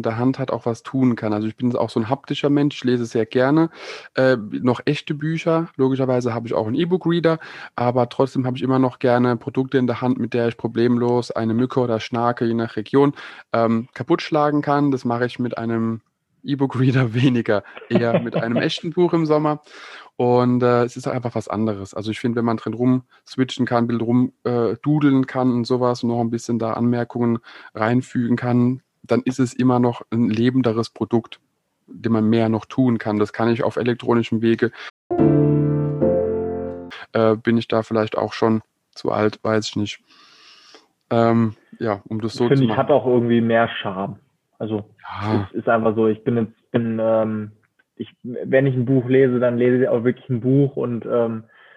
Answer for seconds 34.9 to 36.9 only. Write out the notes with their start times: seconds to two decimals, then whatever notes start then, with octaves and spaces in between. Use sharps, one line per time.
35.11 F4
35.18 F2 D3 A3 E4
36.00 F2 C3 F3 A3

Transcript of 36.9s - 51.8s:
Äh, bin ich da vielleicht auch schon zu alt, weiß ich nicht. Ähm, ja, um das so Find zu machen. Finde ich, hat auch irgendwie mehr Charme. Also ja. es ist einfach so, ich bin jetzt, bin, ähm, ich, wenn ich ein Buch lese, dann lese ich auch wirklich ein Buch und ähm,